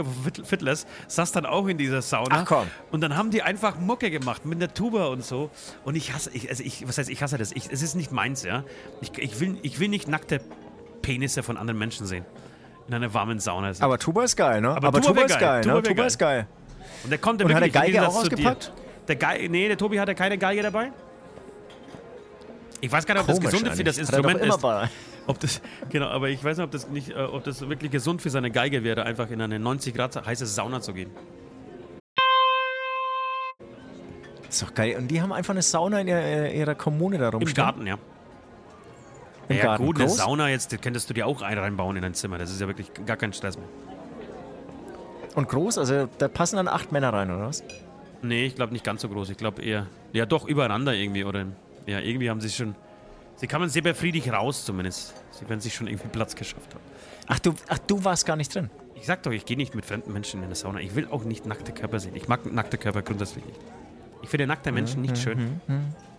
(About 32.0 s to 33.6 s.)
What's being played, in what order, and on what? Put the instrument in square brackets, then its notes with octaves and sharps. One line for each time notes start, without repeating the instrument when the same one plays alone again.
[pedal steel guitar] C5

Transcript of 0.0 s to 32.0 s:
von Fiddlers, saß dann auch in dieser Sauna. Ach komm. Und dann haben die einfach Mucke gemacht mit der Tuba und so. Und ich hasse, ich, also ich, was heißt, ich hasse das. Ich, es ist nicht meins, ja. Ich, ich, will, ich will nicht nackte Penisse von anderen Menschen sehen. In einer warmen Sauna. Aber Tuba ist geil, ne? Aber Aber, Tuba Tuba, ist geil. geil, Tuba ne? Tuba ist geil. Und der konnte Und hat wirklich im Geige Gegensatz auch ausgepackt? Der Geige, nee, der Tobi hatte keine Geige dabei. Ich weiß gar nicht, ob das gesund für das eigentlich. Er doch Instrument ist. bei. Ob das, genau, aber ich weiß nicht, ob das nicht, äh, ob das wirklich gesund für seine Geige wäre, einfach in eine 90 Grad heiße Sauna zu gehen.